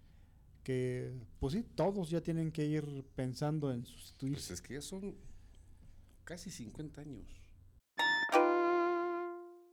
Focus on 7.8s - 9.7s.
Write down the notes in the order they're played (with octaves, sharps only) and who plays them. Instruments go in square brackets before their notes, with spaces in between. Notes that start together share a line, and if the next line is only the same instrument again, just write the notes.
[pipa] A#5 [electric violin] A6
[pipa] D#4 G4 B4 [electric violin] F4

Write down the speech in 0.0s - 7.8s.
Que, pues sí, todos ya tienen que ir pensando en Pues sustituirse. es que ya son casi 50 años,